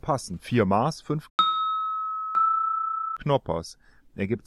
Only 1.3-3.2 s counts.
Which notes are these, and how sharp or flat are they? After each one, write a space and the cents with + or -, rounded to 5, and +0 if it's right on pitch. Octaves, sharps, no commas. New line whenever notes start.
E6 -40
E6 +0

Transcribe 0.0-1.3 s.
passen. Vier Maß, fünf